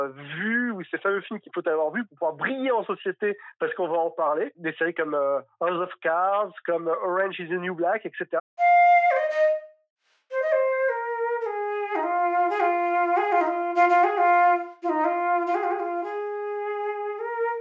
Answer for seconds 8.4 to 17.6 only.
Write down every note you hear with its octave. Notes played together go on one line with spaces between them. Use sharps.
F5
C5
D#5
D#5
C5
D#5
C5
A#4
A#4
G#4
D#4
F4
G#4
F4
G#4
F4
D#4
F4
F4
F4
G#4
F4
F4
D#4
F4
F4
G#4
F4
G#4
F4
G#4
A#4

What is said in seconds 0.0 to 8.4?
euh, vues ou ces fameux films qu'il faut avoir vus pour pouvoir briller en société parce qu'on va en parler. Des séries comme House of Cards, comme Orange is the New Black, etc.